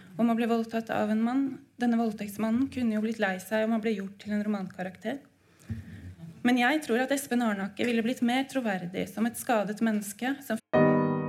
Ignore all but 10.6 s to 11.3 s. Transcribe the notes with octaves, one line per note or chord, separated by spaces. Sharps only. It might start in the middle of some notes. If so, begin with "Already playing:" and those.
D#3 G3 B3 D#5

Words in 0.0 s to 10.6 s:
om å bli voldtatt av en mann. Denne voldtektsmannen kunne jo blitt lei seg om han ble gjort til en romankarakter. Men jeg tror at Espen Arnake ville blitt mer troverdig som et skadet menneske som